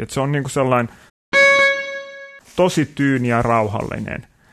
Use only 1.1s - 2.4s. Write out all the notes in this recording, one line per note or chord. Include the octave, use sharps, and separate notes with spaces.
C#5